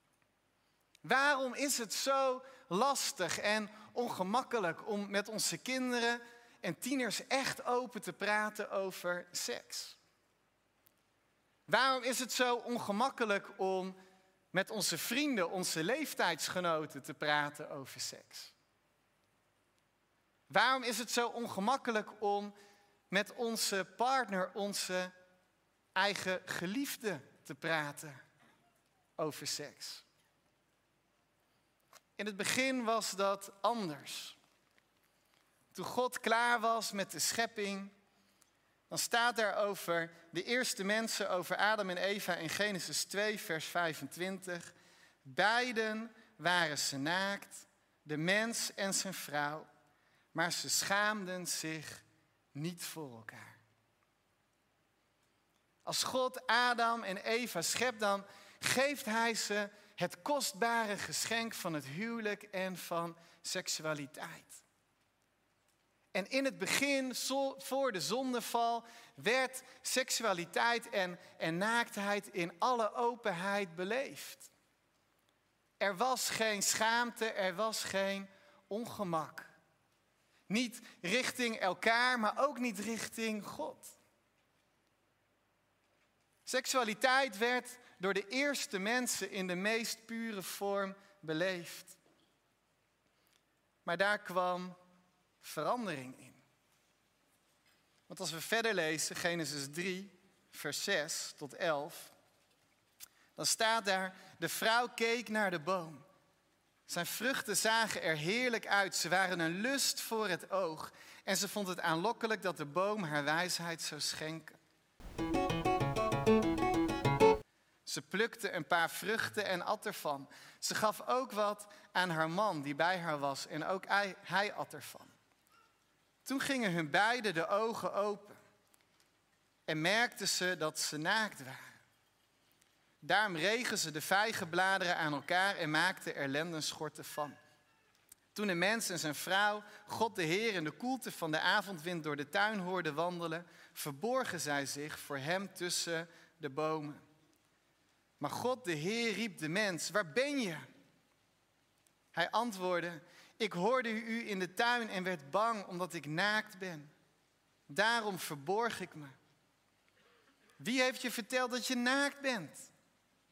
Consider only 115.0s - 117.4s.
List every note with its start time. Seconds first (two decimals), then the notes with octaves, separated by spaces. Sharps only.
115.18 E3
115.34 C#4 F#4
115.50 E3
115.65 C#4 F#4
115.80 C#3
115.96 A3 F#4
116.12 C#3
116.27 A3 F#4
116.42 E3
116.58 C#4 F#4
116.74 E3
116.88 C#4 F#4
117.05 C#3
117.20 F#3 C#4 A4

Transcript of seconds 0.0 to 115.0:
Waarom is het zo lastig en ongemakkelijk om met onze kinderen en tieners echt open te praten over seks? Waarom is het zo ongemakkelijk om met onze vrienden, onze leeftijdsgenoten te praten over seks? Waarom is het zo ongemakkelijk om met onze partner, onze eigen geliefde te praten over seks. In het begin was dat anders. Toen God klaar was met de schepping, dan staat er over de eerste mensen, over Adam en Eva in Genesis 2, vers 25. Beiden waren ze naakt, de mens en zijn vrouw, maar ze schaamden zich niet voor elkaar. Als God Adam en Eva schept, dan geeft hij ze het kostbare geschenk van het huwelijk en van seksualiteit. En in het begin, voor de zondeval, werd seksualiteit en, en naaktheid in alle openheid beleefd. Er was geen schaamte, er was geen ongemak. Niet richting elkaar, maar ook niet richting God. Seksualiteit werd door de eerste mensen in de meest pure vorm beleefd. Maar daar kwam verandering in. Want als we verder lezen, Genesis 3, vers 6 tot 11, dan staat daar, de vrouw keek naar de boom. Zijn vruchten zagen er heerlijk uit. Ze waren een lust voor het oog. En ze vond het aanlokkelijk dat de boom haar wijsheid zou schenken.